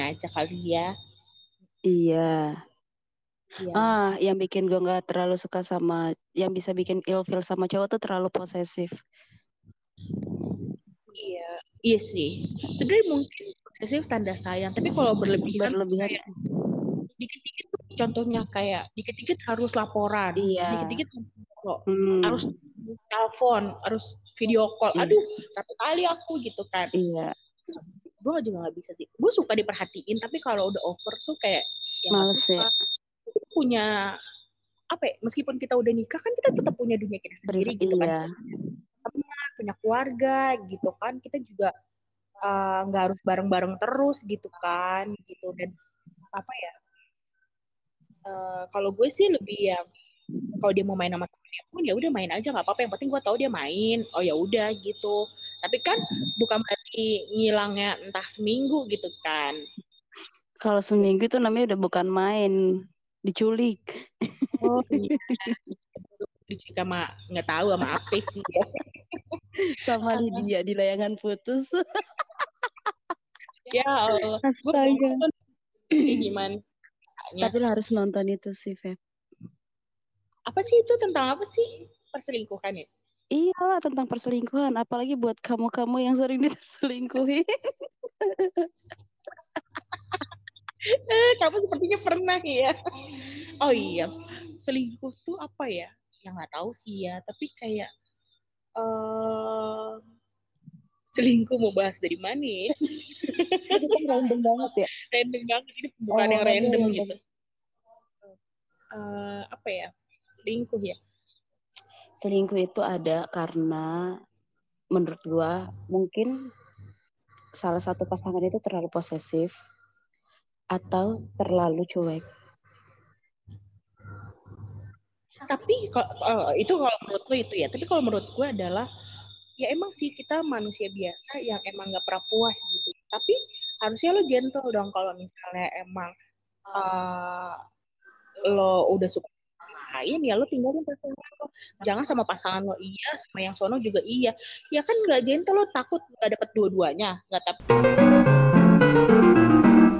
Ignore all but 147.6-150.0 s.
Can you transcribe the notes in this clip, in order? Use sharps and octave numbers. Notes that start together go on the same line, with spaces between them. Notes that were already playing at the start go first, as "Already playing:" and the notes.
B2 A#4
C5
G3 B3 D#4 C#5
C#5
C#3 C5
F3 A3 C#4
D3 B4
A#4
G3 A#3 A4
F4
A#2 E4
D#4
G3 A#3 D#4 E4
E4